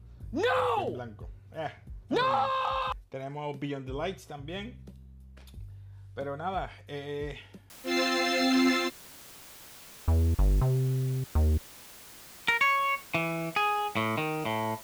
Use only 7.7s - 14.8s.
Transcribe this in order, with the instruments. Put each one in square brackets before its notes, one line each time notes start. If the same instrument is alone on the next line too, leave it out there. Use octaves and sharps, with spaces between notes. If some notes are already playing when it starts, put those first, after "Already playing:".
[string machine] C4 F4 E6 A6 C7
[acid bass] E2
G1
C3
D#2
[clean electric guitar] A#4
C#5
E3
G#4
A2
D#3
A2